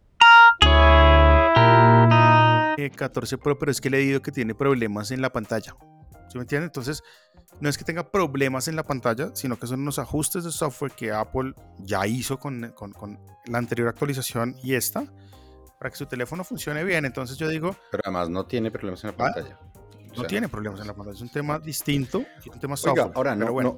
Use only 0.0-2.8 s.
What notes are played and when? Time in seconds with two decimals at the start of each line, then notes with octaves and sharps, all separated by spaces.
0.21 A#5 F6
0.62 D2 E4 G#4 C#5
1.56 A#2 G4 A#4
2.11 D#4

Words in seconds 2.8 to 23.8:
14 eh, Pro, pero es que he leído que tiene problemas en la pantalla. ¿Sí me entienden? Entonces, no es que tenga problemas en la pantalla, sino que son unos ajustes de software que Apple ya hizo con, con, con la anterior actualización y esta para que su teléfono funcione bien. Entonces yo digo... Pero además no tiene problemas en la ah, no tiene problemas en la pantalla, es un tema distinto, un tema software. ahora, no, bueno.